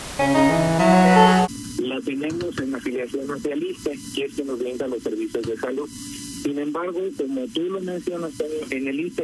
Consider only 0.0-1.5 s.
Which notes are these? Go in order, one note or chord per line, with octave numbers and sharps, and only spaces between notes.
C#3 C#4
C#3 D#4
E3
F#3 E4
C#5
B4
A4
G#4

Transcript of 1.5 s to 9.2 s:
la tenemos en afiliación ISTE, que es que nos brinda los servicios de salud. Sin embargo, como tú lo mencionas, en el ISTE